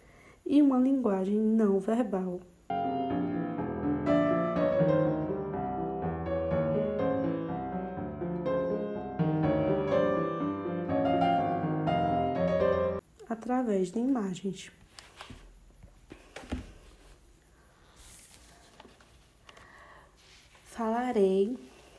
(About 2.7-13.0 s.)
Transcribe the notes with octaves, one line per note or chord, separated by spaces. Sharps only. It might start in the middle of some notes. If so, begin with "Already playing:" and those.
Already playing: F#1 F5 G5
C3
A#1
E3
E1
D3
A#1 D5 E5
F3
G1 C#5 D#5
C#5
D#3
C5
D2
G3
C2
E3
E2
E3 C#5
D#2 C#5
G#3
A1 C5
E3
C2
F#3
D2
F3
C#2 C5
G#3
C2
D#3
D2 C#5
G3
C#5
A#1 C5 D5
E3
G2
F3
A1 C#5 D#5
D#5 F5
F3
F5 G5
G#1
D#3
F1 D#5 F5
C3
F2 C#5 D#5
C#5 D#5
G3 C5 D5
C5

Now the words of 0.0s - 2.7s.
e uma linguagem não verbal,